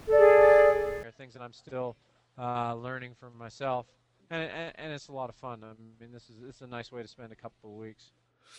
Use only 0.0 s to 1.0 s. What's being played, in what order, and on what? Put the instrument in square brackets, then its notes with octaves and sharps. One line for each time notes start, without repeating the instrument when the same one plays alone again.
[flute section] A4
D5
G#4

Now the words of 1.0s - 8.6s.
are things that I'm still uh, learning from myself, and, and and it's a lot of fun. I mean, this is is a nice way to spend a couple of weeks.